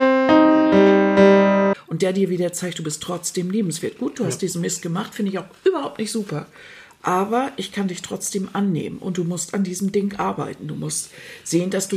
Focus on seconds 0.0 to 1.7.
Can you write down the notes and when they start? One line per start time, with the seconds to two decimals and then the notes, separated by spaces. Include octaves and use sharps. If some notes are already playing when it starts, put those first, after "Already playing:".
Already playing: C4
0.29 D#4
0.72 G3
1.17 G3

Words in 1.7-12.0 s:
und der dir wieder zeigt, du bist trotzdem liebenswert. Gut, du hast diesen Mist gemacht, finde ich auch überhaupt nicht super. Aber ich kann dich trotzdem annehmen und du musst an diesem Ding arbeiten. Du musst sehen, dass du